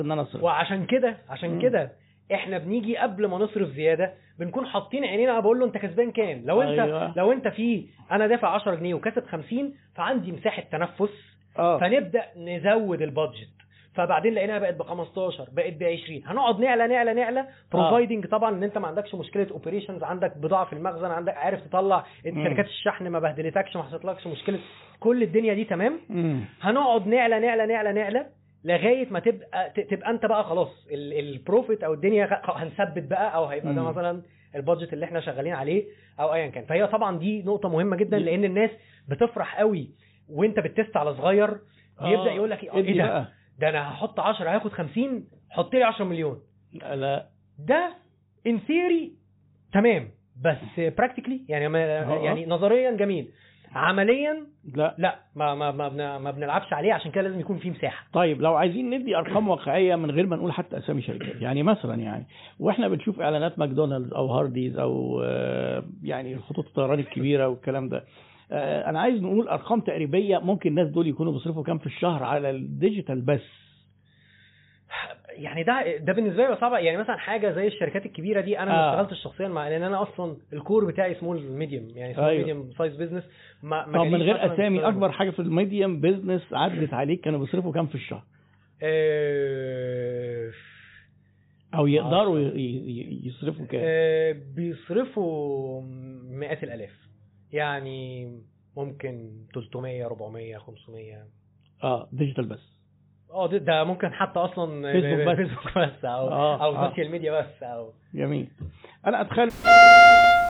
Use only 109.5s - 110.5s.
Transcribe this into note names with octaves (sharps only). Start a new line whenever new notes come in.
F5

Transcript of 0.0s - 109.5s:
إن أنا اصرف وعشان كده عشان. كده إحنا بنيجي قبل ما نصرف زيادة بنكون حاطين عينينا. بقول له أنت كسبان كام؟ لو أنت أيوة. لو أنت في أنا دافع 10 جنيه وكسب 50 فعندي مساحة تنفس. آه. فنبدأ نزود ال budget. فبعدين لقيناها بقت ب 15 بقت ب 20 هنقعد نعلى نعلى نعلى providing طبعا إن أنت ما عندكش مشكلة operations عندك بضاعة في المخزن عندك عارف تطلع. شركات الشحن ما بهدلتكش ما حصلتلكش مشكلة. كل الدنيا دي تمام. هنقعد نعلى نعلى نعلى نعلى لغاية ما تبقى تبقى أنت بقى خلاص ال- profit أو الدنيا هنثبت بقى أو هيبقى ده. مثلا ال budget اللي إحنا شغالين عليه أو ايا كان. فهي طبعا دي نقطة مهمة جدا لأن الناس بتفرح قوي وأنت بت test على صغير بيبدأ آه، يقول لك إيه؟ ادي إيه ده؟ ده أنا هحط 10 هاخد 50 حط لي 10 مليون. لا ده in theory تمام بس practically يعني ما. يعني نظريا جميل. عمليا لا. لا ما ما ما, بن- ما بنلعبش عليه عشان كده لازم يكون في مساحة. طيب لو عايزين ندي أرقام واقعية من غير ما نقول حتى أسامي شركات يعني مثلا يعني وإحنا بنشوف إعلانات ماكدونالدز أو هارديز أو آه، يعني خطوط الطيران الكبيرة والكلام ده. أنا عايز نقول أرقام تقريبية ممكن الناس دول يكونوا بيصرفوا كام في الشهر على ال digital بس يعني ده ده بالنسبة لي صعب يعني مثلا حاجة زي الشركات الكبيرة دي أنا آه. ما اشتغلتش شخصيا مع لأن أنا أصلا ال core بتاعي small medium يعني سمول أيوة. medium size business ما طب من غير أسامي. أكبر حاجة في ال medium business عدت عليك كانوا بيصرفوا كام في الشهر آه، أو يقدروا ي- يصرفوا كام آه، بيصرفوا مئات الألاف يعني ممكن 300 400 500 آه digital بس آه ده, ده ممكن حتى أصلا فيسبوك بس. فيسبوك بس أو آه، أو آه. social media بس أو جميل أنا أتخيل